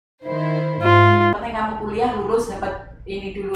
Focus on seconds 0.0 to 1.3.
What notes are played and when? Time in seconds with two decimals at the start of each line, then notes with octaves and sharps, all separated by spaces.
0.25 D#3 E4 C5
0.82 G#2 F4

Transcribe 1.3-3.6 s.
penting kamu kuliah lulus dapat ini dulu